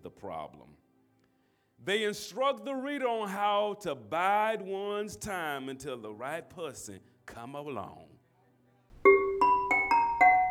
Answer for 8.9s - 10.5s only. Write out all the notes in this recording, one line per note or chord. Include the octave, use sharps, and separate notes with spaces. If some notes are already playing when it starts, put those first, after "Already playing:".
G4
B5
G5
A#5
F#5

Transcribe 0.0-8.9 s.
the problem. They instruct the reader on how to bide one's time until the right person come along.